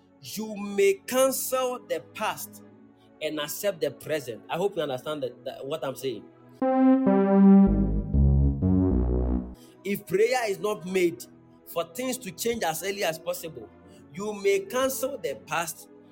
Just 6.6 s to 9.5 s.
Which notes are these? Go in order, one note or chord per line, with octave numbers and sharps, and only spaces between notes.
C4
G3
G#1
C#2
F#2
B1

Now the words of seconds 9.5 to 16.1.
If prayer is not made for things to change as early as possible, you may cancel the past